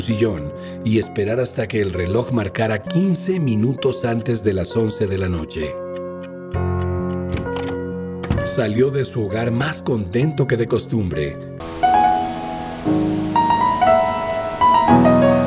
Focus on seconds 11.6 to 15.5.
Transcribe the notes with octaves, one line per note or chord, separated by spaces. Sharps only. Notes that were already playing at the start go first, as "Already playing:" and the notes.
Already playing: E2
F#5
G#5
F#5
G#2 D#3 F#3
A#5
A#5
B5
F#5
E5
B5
A#5
E2 B2 F#3 G#5
D#5
C#5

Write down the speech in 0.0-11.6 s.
sillón y esperar hasta que el reloj marcara 15 minutos antes de las 11 de la noche. Salió de su hogar más contento que de costumbre.